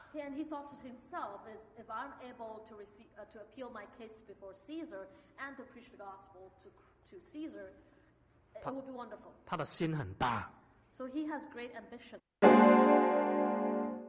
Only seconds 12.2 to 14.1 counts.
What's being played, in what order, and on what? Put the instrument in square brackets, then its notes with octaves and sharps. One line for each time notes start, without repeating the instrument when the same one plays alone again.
[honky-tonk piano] G#3 A#3 D4 F#4 G#4 C5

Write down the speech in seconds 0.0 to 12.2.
And he thought to himself, is if I'm able to, refu- uh, to appeal my case before Caesar and to preach the gospel to, to Caesar, it would be wonderful. 他的心很大，So he has great ambitions.